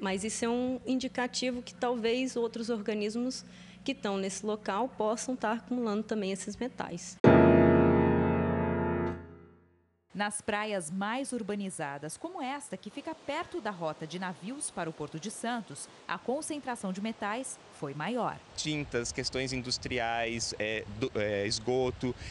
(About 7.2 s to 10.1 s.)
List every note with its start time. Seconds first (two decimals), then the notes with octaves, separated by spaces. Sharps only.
7.24 F2 C#3 E3 F3 G#3 A#3